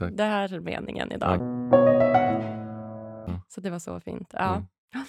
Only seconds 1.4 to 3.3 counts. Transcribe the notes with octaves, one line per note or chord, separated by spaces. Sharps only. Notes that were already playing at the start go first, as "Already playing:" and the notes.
Already playing: B2
B2 C#5
D#5
E5
F#5
A2